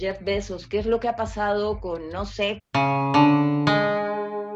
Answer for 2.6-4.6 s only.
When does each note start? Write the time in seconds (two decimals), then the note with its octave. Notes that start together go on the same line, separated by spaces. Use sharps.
2.74 C#3
3.14 D3
3.67 G#3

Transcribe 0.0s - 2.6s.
Jeff Bezos? ¿Qué es lo que ha pasado con, no sé,